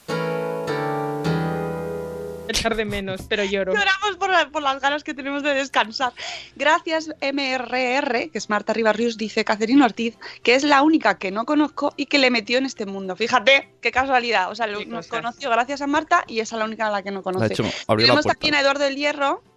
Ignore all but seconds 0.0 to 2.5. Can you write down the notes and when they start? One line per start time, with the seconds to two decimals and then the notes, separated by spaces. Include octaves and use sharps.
0.08 E3 A3 C#4 E4 A#4 B4
0.67 D3 C#4 E4 G4 A4 A#4
1.24 E2 G3 G#3 G#4 B4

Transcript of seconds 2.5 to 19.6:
echar de menos, pero lloro. Lloramos por, la- por las ganas que tenemos de descansar. Gracias, MRR, que es Marta Ribarrius, dice Catherine Ortiz, que es la única que no conozco y que le metió en este mundo. Fíjate, qué casualidad. O sea, lo- nos conoció gracias a Marta y es a la única a la que no De conoce. hecho, abrió la Tenemos puerta. también a Eduardo del Hierro.